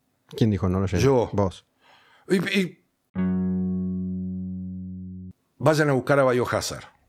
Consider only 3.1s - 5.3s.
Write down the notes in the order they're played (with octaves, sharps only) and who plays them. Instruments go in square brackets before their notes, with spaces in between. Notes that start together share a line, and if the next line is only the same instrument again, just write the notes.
[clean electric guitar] F#2 F#3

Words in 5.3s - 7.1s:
vayan a buscar a Biohazard.